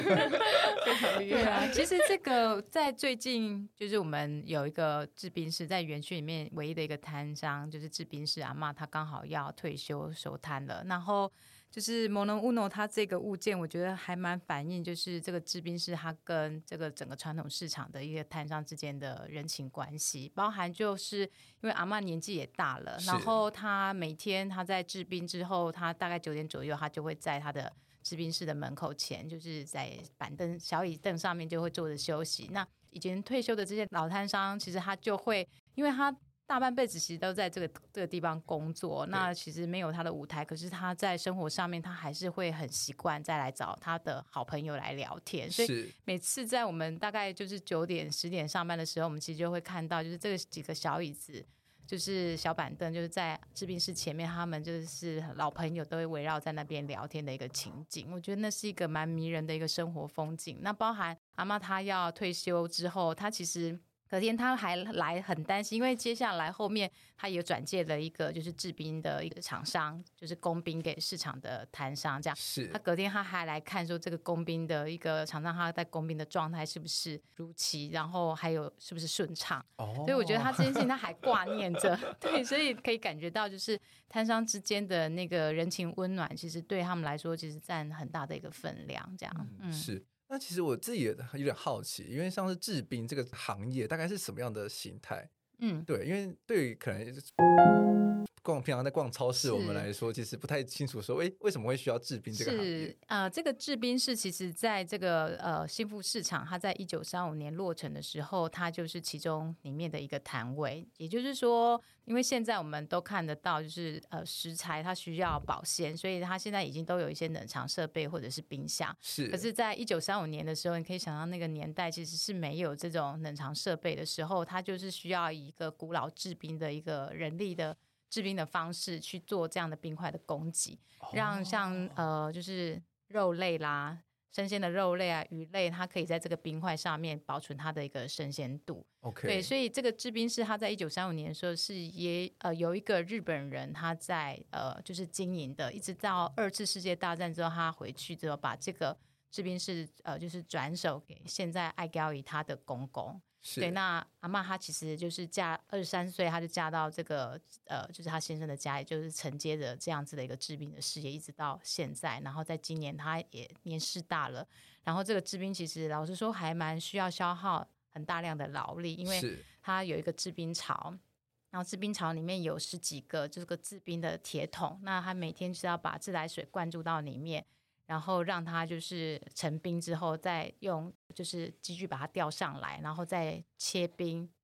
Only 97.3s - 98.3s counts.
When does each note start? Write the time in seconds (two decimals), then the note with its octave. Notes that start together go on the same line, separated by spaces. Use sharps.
97.39 F3 G#5
97.58 F5
97.65 G#3